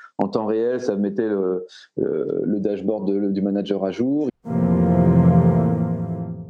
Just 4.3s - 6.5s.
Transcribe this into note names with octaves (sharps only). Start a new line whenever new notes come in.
F2 A2 C3 E3 F3 A#3